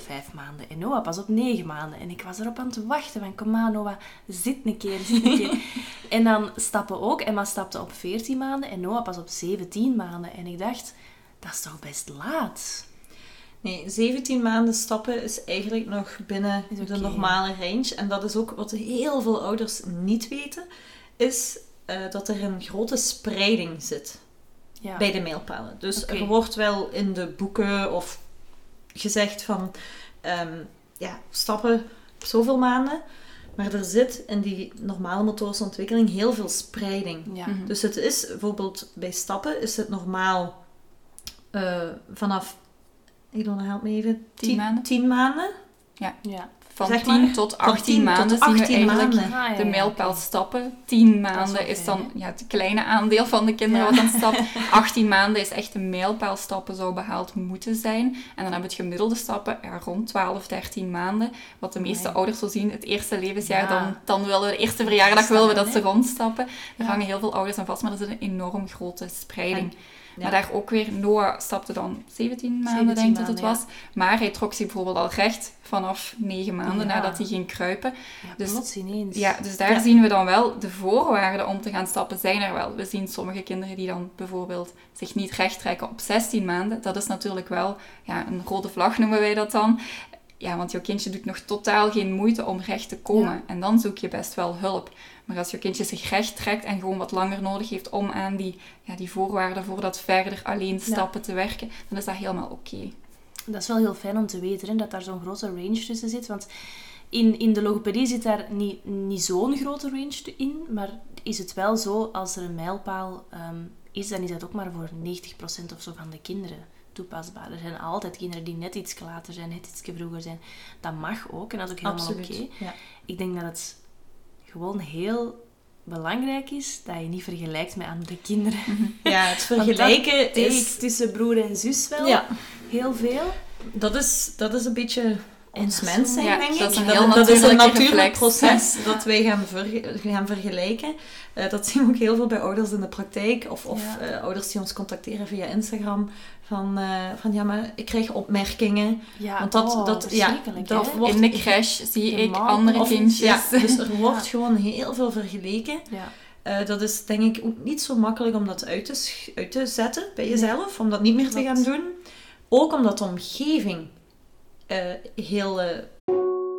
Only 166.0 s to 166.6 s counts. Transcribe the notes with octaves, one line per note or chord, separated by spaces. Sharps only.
F#4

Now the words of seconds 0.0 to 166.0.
vijf maanden en Noah pas op negen maanden. En ik was erop aan het wachten van, kom aan Noah, zit een keer, zit een keer. en dan stappen ook. Emma stapte op 14 maanden en Noah pas op 17 maanden. En ik dacht, dat is toch best laat? Nee, 17 maanden stappen is eigenlijk nog binnen de normale range. En dat is ook wat heel veel ouders niet weten, is eh, dat er een grote spreiding zit Ja. bij de mijlpalen. Dus er wordt wel in de boeken of gezegd van ehm, ja, stappen op zoveel maanden. Maar er zit in die normale motorische ontwikkeling heel veel spreiding. Ja. Mhm. Dus het is bijvoorbeeld bij stappen is het normaal eh, vanaf, ik doe help me even, Tien maanden? 10 maanden. ja. Van Zeg 10 maar, tot van 18 10 tot maanden zien 18 we eigenlijk maanden. Ah, ja, de mijlpaal stappen. 10 Dat maanden is is, dan ja, het kleine aandeel van de kinderen Ja. wat dan stapt. 18 maanden is echt de mijlpaal stappen zou behaald moeten zijn. En dan hebben we het gemiddelde stappen ja, rond 12, 13 maanden. Wat de meeste ouders zo zien, het eerste levensjaar, Ja. dan, dan willen we de eerste verjaardag willen we dat ze rondstappen. Daar Ja. hangen heel veel ouders aan vast, maar er zit een enorm grote spreiding. En- Maar daar ook weer, Noah stapte dan 17 maanden, 17 denk ik dat het was. Maar hij trok zich bijvoorbeeld al recht vanaf 9 maanden nadat hij ging kruipen. Ja, Dus- plots ineens. Ja, dus daar zien we dan wel, de voorwaarden om te gaan stappen zijn er wel. We zien sommige kinderen die dan bijvoorbeeld zich niet recht trekken op 16 maanden. Dat is natuurlijk wel ja, een rode vlag, noemen wij dat dan. Ja, want jouw kindje doet nog totaal geen moeite om recht te komen. Ja. En dan zoek je best wel hulp. Maar als je kindje zich recht trekt en gewoon wat langer nodig heeft om aan die, ja, die voorwaarden voor dat verder alleen stappen te werken, dan is dat helemaal oké. Dat is wel heel fijn om te weten, hè, dat daar zo'n grote range tussen zit. Want in, in de logopedie zit daar niet, niet zo'n grote range te- in. Maar is het wel zo, als er een mijlpaal ehm, is, dan is dat ook maar voor 90% of zo van de kinderen toepasbaar. Er zijn altijd kinderen die net iets later zijn, net iets vroeger zijn. Dat mag ook en dat is ook helemaal oké. Ja. Ik denk dat het gewoon heel belangrijk is dat je niet vergelijkt met andere kinderen. ja, het vergelijken is... tussen broer en zus wel Ja, heel veel. dat is, dat is een beetje ons mens zijn, Ja, denk ik. dat is een dat, heel dat is een natuurlijke natuurlijk reflex. proces dat wij gaan, gaan vergelijken. Eh, dat zien we ook heel veel bij ouders in de praktijk. Of, of Ja. eh, ouders die ons contacteren via Instagram. Van, eh, van ja, maar ik krijg opmerkingen. Ja, Want dat- oh, dat- ja, verschrikkelijk, dat wordt- In de crash zie De ik man- andere Of- kindjes. Ja, dus er wordt Ja. gewoon heel veel vergeleken. Ja. Eh, dat is denk ik ook niet zo makkelijk om dat uit te, uit te zetten bij jezelf. Om dat niet meer te gaan doen. Ook omdat de omgeving eh, heel eh,